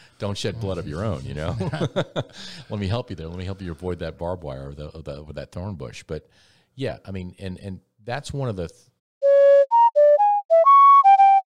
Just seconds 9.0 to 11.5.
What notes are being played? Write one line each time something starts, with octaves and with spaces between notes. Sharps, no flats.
C#5
A#5
D5
G#5
E5
C#6
G5
G5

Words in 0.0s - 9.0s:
don't shed blood of your own, you know, let me help you there. Let me help you avoid that barbed wire or, the, or, the, or that thorn bush. But yeah, I mean, and, and that's one of the th-